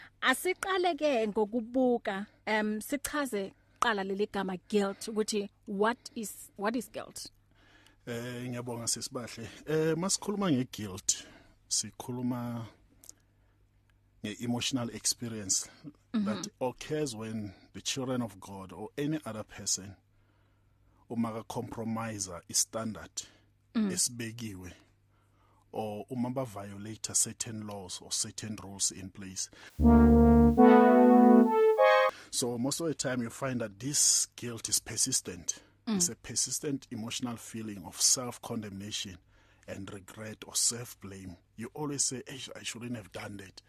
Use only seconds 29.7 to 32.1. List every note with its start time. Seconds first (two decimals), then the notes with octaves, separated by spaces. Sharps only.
29.78 D2 A#3
30.57 A3 B3 F#4
31.44 A4
31.77 C5 D#5 G#5 C#6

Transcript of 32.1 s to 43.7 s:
so most of the time you find that this guilt is persistent mm. it's a persistent emotional feeling of self condemnation and regret or self blame you always say hey, I shouldn't have done that.